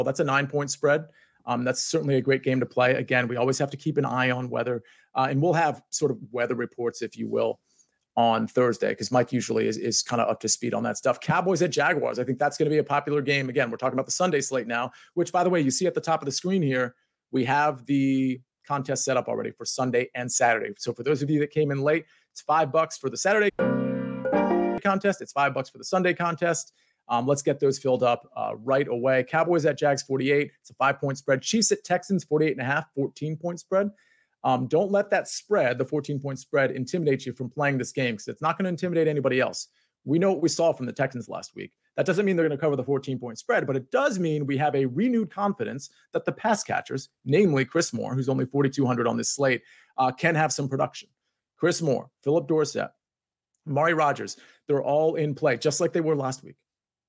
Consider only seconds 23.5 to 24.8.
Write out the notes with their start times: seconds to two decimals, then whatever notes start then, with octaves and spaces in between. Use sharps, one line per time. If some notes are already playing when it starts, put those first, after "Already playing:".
23.59 C3 G3 A#3 C5
24.25 C5
24.32 G3 A#3 D4 G4 A#4 D5
24.50 F4 F5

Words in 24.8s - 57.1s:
contest. It's five bucks for the Sunday contest. Um, let's get those filled up uh, right away. Cowboys at Jags 48. It's a five point spread. Chiefs at Texans 48 and a half, 14 point spread. Um, don't let that spread, the 14 point spread, intimidate you from playing this game because it's not going to intimidate anybody else. We know what we saw from the Texans last week. That doesn't mean they're going to cover the 14 point spread, but it does mean we have a renewed confidence that the pass catchers, namely Chris Moore, who's only 4,200 on this slate, uh, can have some production. Chris Moore, Phillip Dorsett, Mari Rodgers, they're all in play, just like they were last week